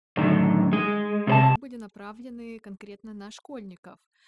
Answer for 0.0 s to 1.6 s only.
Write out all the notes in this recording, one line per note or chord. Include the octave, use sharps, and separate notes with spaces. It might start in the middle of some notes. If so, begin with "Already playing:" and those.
F#2 A2 D3 D#3
G#3
C3 C5 A5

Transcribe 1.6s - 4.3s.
были направлены конкретно на школьников.